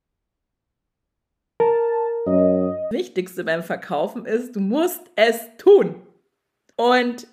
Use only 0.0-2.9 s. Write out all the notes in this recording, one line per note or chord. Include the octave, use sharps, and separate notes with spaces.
A#4 A5
F#2 D#5